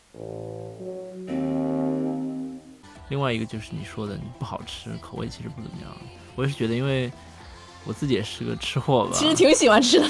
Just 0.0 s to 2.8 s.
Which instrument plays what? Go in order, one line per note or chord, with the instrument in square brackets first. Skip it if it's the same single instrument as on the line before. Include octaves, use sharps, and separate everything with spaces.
[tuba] A1
F#3
[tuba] D#2 [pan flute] C4